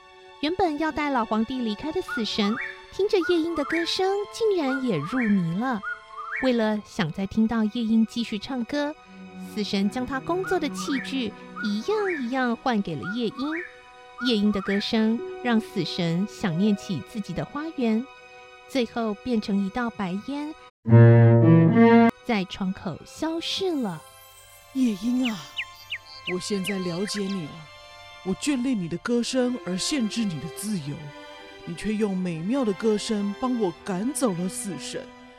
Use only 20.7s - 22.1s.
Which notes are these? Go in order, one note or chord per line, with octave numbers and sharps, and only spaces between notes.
A#2
E3
A#3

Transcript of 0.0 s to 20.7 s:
原本要带老皇帝离开的死神，听着夜莺的歌声，竟然也入迷了。为了想再听到夜莺继续唱歌，死神将他工作的器具一样一样换给了夜莺。夜莺的歌声让死神想念起自己的花园，最后变成一道白烟，